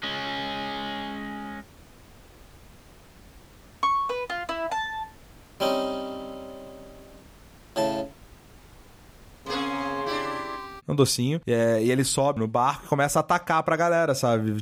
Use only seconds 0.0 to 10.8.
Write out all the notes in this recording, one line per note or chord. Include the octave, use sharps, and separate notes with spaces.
G#3 C#4
C#6
B4
F4
E4
A5
G3 C4 C#4 D#4
A2 C#3 A5
C#3 A#3 C4 C#4 G#4 C6
D4 E4 G4